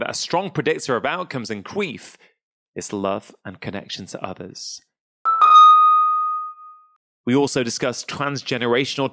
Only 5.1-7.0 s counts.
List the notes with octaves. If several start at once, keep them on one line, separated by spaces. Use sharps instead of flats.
E6
D#6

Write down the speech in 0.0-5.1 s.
that a strong predictor of outcomes in grief is love and connection to others.